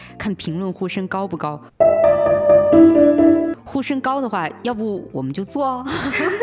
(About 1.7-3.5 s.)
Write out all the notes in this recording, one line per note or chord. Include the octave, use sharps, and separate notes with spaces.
E5
D5
D5
D5
E4
D4
E4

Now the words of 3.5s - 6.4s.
呼声高的话，要不我们就做，哦